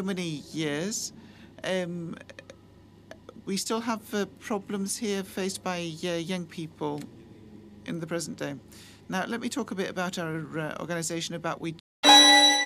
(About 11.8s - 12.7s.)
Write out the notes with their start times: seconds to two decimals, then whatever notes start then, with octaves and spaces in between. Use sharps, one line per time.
12.05 D4 C5 G#5 B6